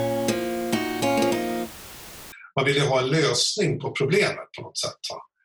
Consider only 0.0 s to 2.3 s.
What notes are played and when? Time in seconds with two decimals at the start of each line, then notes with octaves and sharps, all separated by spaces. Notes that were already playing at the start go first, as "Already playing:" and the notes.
Already playing: A#2 C#4
0.28 F3 A#3
0.72 A#2 D#4 F#4
1.02 C#4 F4
1.17 F3 A#3
1.32 D#4